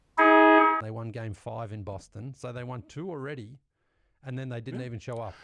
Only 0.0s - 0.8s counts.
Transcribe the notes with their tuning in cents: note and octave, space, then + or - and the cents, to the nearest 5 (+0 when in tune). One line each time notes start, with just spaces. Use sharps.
D#4 +45 G#4 +0